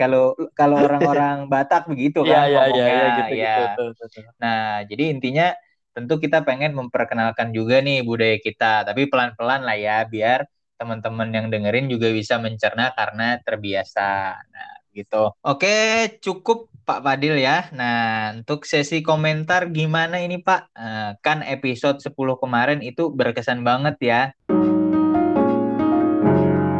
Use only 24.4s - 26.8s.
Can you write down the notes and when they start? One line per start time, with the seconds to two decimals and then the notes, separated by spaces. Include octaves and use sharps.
24.49 G#2 F#3 D#4
24.93 D#4
25.14 F4
25.36 A#2 G#3 C#4
25.79 D#4
25.92 F4
26.01 D#4
26.22 F#2 C#3 F3 G#3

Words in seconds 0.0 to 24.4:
Kalau kalau orang-orang Batak begitu iya, kan ya, ngomongnya. ya, ya, gitu, ya. Gitu, Nah jadi intinya tentu kita pengen memperkenalkan juga nih budaya kita, tapi pelan-pelan lah ya biar teman-teman yang dengerin juga bisa mencerna karena terbiasa. Nah gitu. Oke, cukup Pak Fadil ya. Nah, untuk sesi komentar gimana ini Pak? Uh, kan episode 10 kemarin itu berkesan banget ya.